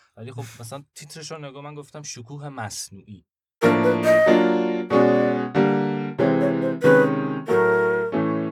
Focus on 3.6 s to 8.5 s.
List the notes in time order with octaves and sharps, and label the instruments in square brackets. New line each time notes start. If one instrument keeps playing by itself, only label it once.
[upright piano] A2 F3 A#3 D4 [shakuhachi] A#4
[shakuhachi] B4
D#5
[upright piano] F#3 A#3 D4 F4
[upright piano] B2 G#3 C#4 F#4 [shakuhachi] D5
[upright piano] D3 G3 A#3
[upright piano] C3 E3 G#3 C4 [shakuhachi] C#5
[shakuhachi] C#5
C5
[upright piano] C3 D#3 G#3 C#4 [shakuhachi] B4
[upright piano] A2 F#3 A3 [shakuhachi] A#4
[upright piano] A2 E3 A3 C#4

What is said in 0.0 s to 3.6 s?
ولی خب مثلا تیترش رو نگاه من گفتم شکوه مصنوعی.